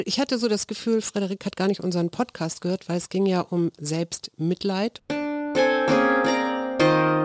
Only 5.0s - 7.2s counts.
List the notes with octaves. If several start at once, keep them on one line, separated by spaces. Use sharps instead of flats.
D4
C4 A4 C5 G#5
A#3 C4 C#4 G#4
C4 D5 A#5
D#3 F4 C5 D#5